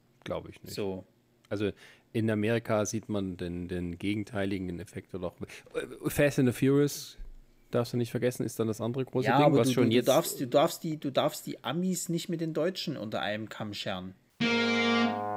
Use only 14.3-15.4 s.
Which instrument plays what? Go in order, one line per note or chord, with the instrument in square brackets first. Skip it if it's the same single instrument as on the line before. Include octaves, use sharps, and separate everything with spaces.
[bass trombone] G#2 [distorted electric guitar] A#3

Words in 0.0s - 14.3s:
Glaube ich nicht. So. Also in Amerika sieht man den, den gegenteiligen Effekt oder auch. Fast and the Furious darfst du nicht vergessen, ist dann das andere große Ja, Ding, aber was du, schon du, jetzt du, darfst, du, darfst die, du darfst die Amis nicht mit den Deutschen unter einem Kamm scheren.